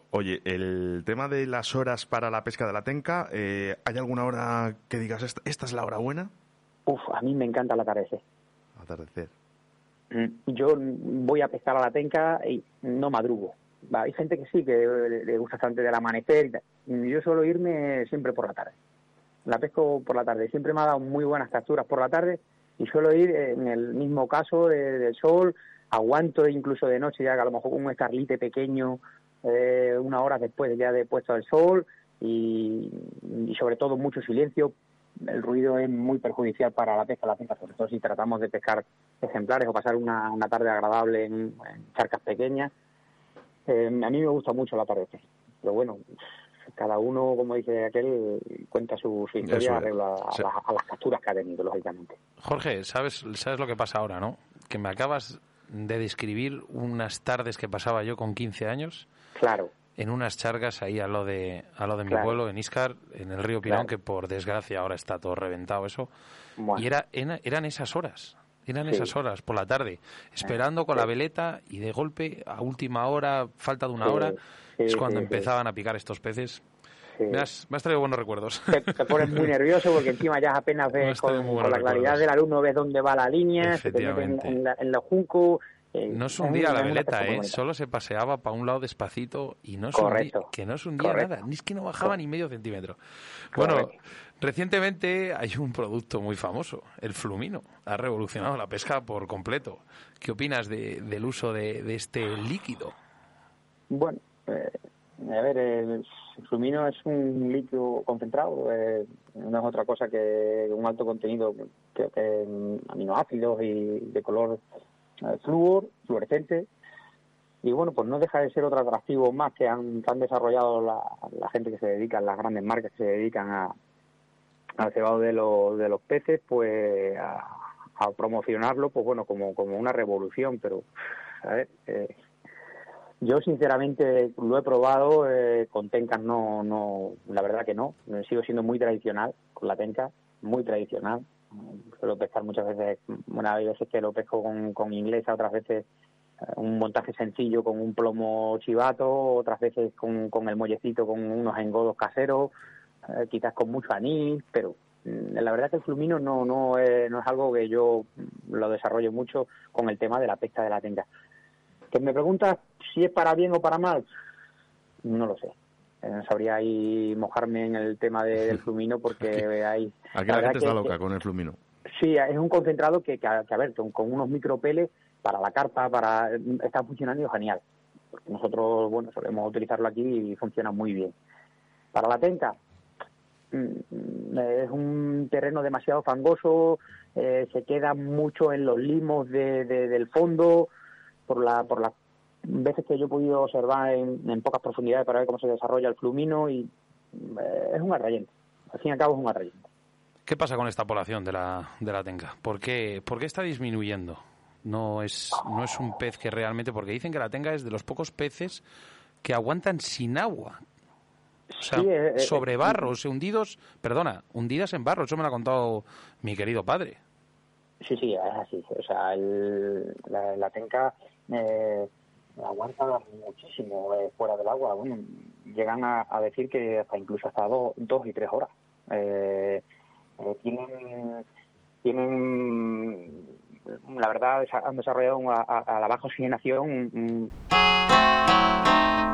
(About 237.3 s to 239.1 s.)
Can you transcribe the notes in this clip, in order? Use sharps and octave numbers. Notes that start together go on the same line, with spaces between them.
F#3 G#4
A3 C4 F#4
F#3 E4
A3 C4 D#4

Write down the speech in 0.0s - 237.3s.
Oye, el tema de las horas para la pesca de la tenca, eh, ¿hay alguna hora que digas, esta, esta es la hora buena? Uf, a mí me encanta el atardecer. Atardecer. Mm, Yo voy a pescar a la tenca y no madrugo. Hay gente que sí, que le gusta bastante del amanecer y tal. Yo suelo irme siempre por la tarde. La pesco por la tarde. Siempre me ha dado muy buenas capturas por la tarde y suelo ir en el mismo caso de- del sol. Aguanto incluso de noche ya que a lo mejor con un escarlite pequeño eh, una hora después ya de puesto el sol y, y sobre todo mucho silencio. El ruido es muy perjudicial para la pesca, la pesca, sobre todo si tratamos de pescar ejemplares o pasar una, una tarde agradable en, en charcas pequeñas. Eh, a mí me gusta mucho la atardecer, pero bueno, cada uno, como dice aquel, cuenta su, su historia a, las, a las capturas que ha tenido, lógicamente. Jorge, ¿sabes, ¿sabes lo que pasa ahora, no? Que me acabas de describir unas tardes que pasaba yo con 15 años Claro, en unas charcas ahí a lo de, a lo de mi pueblo, en Iscar, en el río Pirón, Claro. que por desgracia ahora está todo reventado eso. Bueno. Y era, era- eran esas horas, eran Sí. esas horas por la tarde, esperando con sí. la veleta y de golpe, a última hora, falta de una Sí, hora, es cuando empezaban a picar estos peces. Me, has, me has traído buenos recuerdos. te, te pones muy nervioso porque encima ya apenas ves con, con la claridad del alumno, ves dónde va la línea, se te en la- en los juncos. Eh, No se es hundía un- la es una veleta, ¿eh? Solo se paseaba para un lado despacito y no se hundía, Correcto. que no Correcto. nada, ni es que no bajaba ni medio centímetro. Bueno, recientemente hay un producto muy famoso, el flumino. Ha revolucionado la pesca por completo. ¿Qué opinas de- del uso de, de este líquido? Bueno, eh, a ver, el flumino es un líquido concentrado, eh, no es otra cosa que un alto contenido que en aminoácidos y de color flúor, fluorescente. Y bueno, pues no deja de ser otro atractivo más que han, han desarrollado la, gente que se dedica, las grandes marcas que se dedican a, al cebado de, los de los peces, pues a, promocionarlo, pues bueno, como, como una revolución, pero eh, yo sinceramente lo he probado, eh, con tencas no, no, la verdad que no, sigo siendo muy tradicional con la tenca, muy tradicional. Suelo pescar muchas veces, bueno, hay veces que lo pesco con, con inglesa, otras veces eh, un montaje sencillo con un plomo chivato, otras veces con, con el mollecito con unos engodos caseros, eh, quizás con mucho anís, pero mm, la verdad que el flumino no, no, es, no es algo que yo lo desarrollo mucho con el tema de la pesca de la tenca. Que me preguntas si es para bien o para mal, no lo sé. Eh, No sabría ahí mojarme en el tema de- del flumino porque hay... Aquí la gente está loca con el flumino. Sí, es un concentrado que, que, a que, a ver, con, con unos micropeles para la carpa, para está funcionando genial. Porque nosotros, bueno, solemos utilizarlo aquí y funciona muy bien. Para la tenca, mm, es un terreno demasiado fangoso, eh, se queda mucho en los limos de, de- del fondo, por la por las veces que yo he podido observar en, en pocas profundidades para ver cómo se desarrolla el flumino y eh, es un atrayente. Al fin y al cabo es un atrayente. ¿Qué pasa con esta población de la, de la tenca? ¿Por qué, por qué está disminuyendo? No es, no es un pez que realmente, porque dicen que la tenca es de los pocos peces que aguantan sin agua. O sea, Sí, eh, eh, sobre eh, barros, hundidos, perdona, hundidas en barro. Eso me lo ha contado mi querido padre. Sí, sí, es así. O sea, el- la, la tenca eh, aguanta muchísimo eh, fuera del agua. Bueno, llegan a, decir que hasta incluso hasta do- dos y tres horas. Eh, eh, tienen, tienen, la verdad, han desarrollado un- a, a- la baja oxigenación